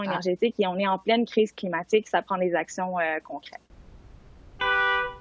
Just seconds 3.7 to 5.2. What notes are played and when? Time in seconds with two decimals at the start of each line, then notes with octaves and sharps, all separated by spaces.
4.61 G4 B4